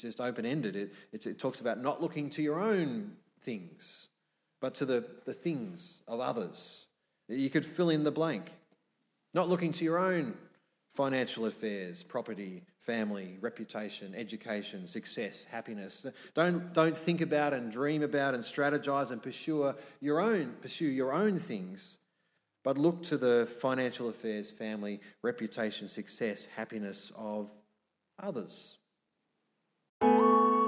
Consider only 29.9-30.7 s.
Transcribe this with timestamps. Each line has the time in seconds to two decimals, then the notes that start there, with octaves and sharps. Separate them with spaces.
30.01 A3 B3 G#5
30.21 C#6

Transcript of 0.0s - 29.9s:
just open ended. It, it talks about not looking to your own things, but to the, the things of others. You could fill in the blank. Not looking to your own financial affairs, property, family, reputation, education, success, happiness. Don't, don't think about and dream about and strategize and pursue your own, pursue your own things, but look to the financial affairs, family, reputation, success, happiness of others.